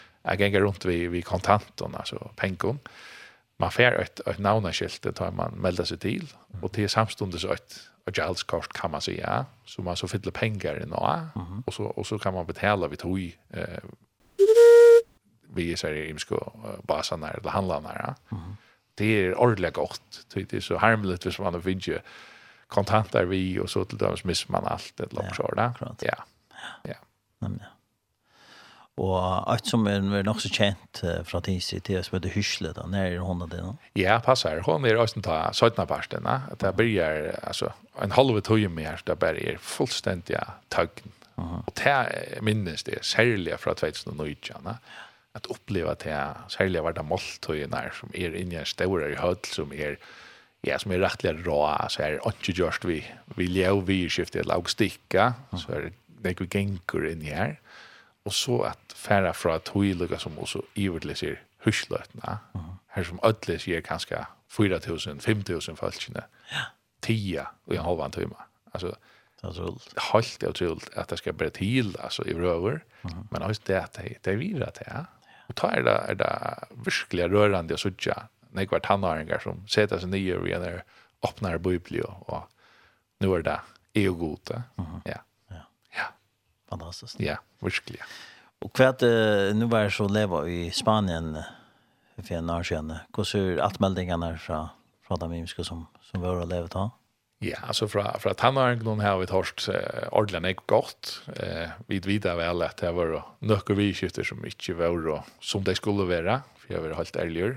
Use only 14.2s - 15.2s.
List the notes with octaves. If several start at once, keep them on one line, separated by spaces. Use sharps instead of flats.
G4
A4
A#4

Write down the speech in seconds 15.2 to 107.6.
vi ser i imsko basarna eller handlarna. Ja. Det är ordentligt gott. Det är så harmligt hvis man finns ju kontanter vi och så till döms missar man allt ett långskör. Ja, klart. Ja. Ja. ja. Och ett som är nog så känt från tidsid till som heter Hyssle då, när är hon det då? Ja, passar. Hon är också ta sötna parten. Det börjar alltså en halv tog mer här där börjar fullständiga tögn. Mm. Och det minnes det särliga från 2019. Ja att uppleva det här särskilt vart det när som är inne i en stora i höll som är ja som är rättligen rå så är inte just vi vi lev vi skiftet lag sticka så är det vi gänger in här och så att färra från att hojliga som också ivrigt ser huslötna här som ödle ser kanske 4000 5000 falskna ja 10 och jag har vant hemma alltså Otroligt. Helt otroligt att det ska bli till alltså i röver. Mm. Men også det att det, det är til, ja. Og ta er det, er det virkelig rørende å sutja når jeg var tannhåringer som setter seg nye og gjerne åpner bøybli og, og nå er det er god. Ja. ja. ja. Fantastisk. Ja, virkelig. Og hva er det, nå var jeg så leva i Spanien for en år siden. Hvordan er atmeldingene fra, fra de mennesker som, som var og levet av? Ja, alltså fra, fra tannaren han har vi hørt eh, ordentlig ikke godt. Eh, vi vet vel at det var noen vidskifter som ikke var og, som det skulle være, for jeg var helt ærligere.